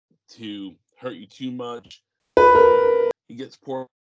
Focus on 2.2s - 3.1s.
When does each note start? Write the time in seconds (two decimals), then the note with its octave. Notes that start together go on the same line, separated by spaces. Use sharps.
2.37 B4
2.55 A#4